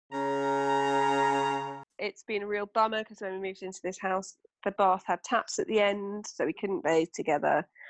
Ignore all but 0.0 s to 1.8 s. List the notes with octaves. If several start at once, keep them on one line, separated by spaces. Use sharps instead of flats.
C#3 A#5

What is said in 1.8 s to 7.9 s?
It's been a real bummer because when we moved into this house, the bath had taps at the end, so we couldn't bathe together.